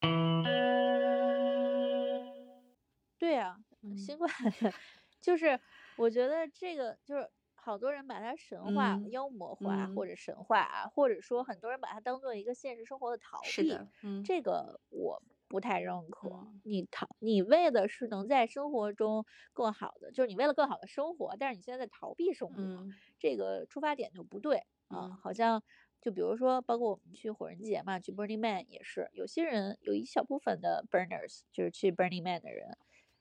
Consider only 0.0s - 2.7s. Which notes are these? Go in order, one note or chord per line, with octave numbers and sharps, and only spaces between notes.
E3
B3 C#5